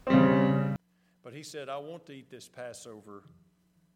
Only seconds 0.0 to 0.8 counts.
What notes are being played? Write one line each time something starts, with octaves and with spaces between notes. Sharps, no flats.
C#3 G3 C4